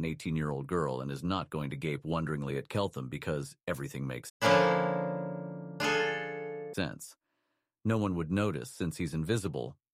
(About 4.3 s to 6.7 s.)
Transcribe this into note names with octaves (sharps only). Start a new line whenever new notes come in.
D3 F3 A#3 C#4 D4 E4
D4 F4 G#4 A4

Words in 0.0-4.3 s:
18 year old girl and is not going to gape wonderingly at Keltham because everything makes